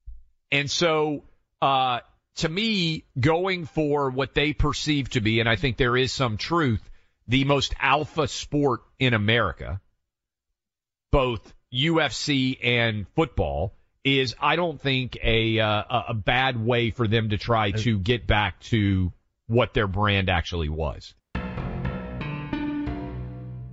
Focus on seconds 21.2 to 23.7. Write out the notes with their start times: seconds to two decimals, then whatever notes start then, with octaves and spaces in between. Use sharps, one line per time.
21.35 B1
21.57 F1
21.84 B1
22.21 D3
22.53 D4
22.86 B1